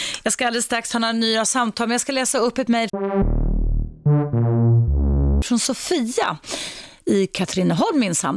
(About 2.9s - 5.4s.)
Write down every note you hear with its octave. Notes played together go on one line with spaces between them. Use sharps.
G3
D#1
D3
A#2
C#2